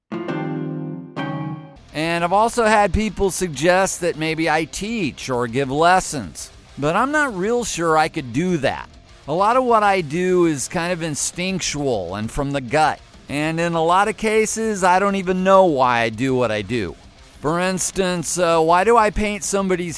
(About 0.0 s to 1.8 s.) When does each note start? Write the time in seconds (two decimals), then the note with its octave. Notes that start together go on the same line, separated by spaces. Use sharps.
0.12 A2 F3
0.28 G2 D#3 F3 C4 D4
1.17 C#2 F#2 D#3 C#4 G5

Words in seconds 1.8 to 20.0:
And I've also had people suggest that maybe I teach or give lessons, but I'm not real sure I could do that. A lot of what I do is kind of instinctual and from the gut, and in a lot of cases, I don't even know why I do what I do. For instance, uh, why do I paint somebody's